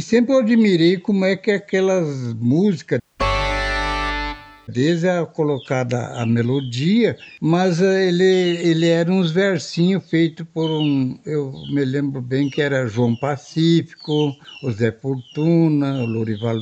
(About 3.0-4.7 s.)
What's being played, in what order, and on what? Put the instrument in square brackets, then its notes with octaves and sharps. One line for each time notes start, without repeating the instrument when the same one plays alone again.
[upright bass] G1 [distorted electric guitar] D4 A4 [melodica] G4 E5 D6 [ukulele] C#5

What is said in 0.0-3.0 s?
sempre eu admirei como é que aquelas músicas